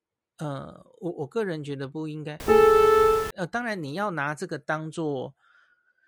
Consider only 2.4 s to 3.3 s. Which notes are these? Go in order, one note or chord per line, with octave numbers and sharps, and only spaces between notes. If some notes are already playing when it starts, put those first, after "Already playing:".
G#4 A4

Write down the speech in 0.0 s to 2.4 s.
呃，我我个人觉得不应该。